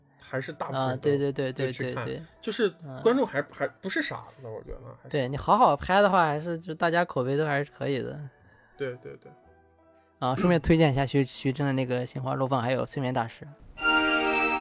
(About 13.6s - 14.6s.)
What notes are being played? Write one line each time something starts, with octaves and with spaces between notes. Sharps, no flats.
A#3 D#4 G4 F6
E6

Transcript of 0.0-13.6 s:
还是大部分啊，对对对对对对，就是嗯。观众还还不是傻子，我觉得还是。对你好好拍的话，还是就大家口碑都还是可以的。对对对，啊。顺便推荐一下徐徐峥的那个《心花怒放》，还有《催眠大师》。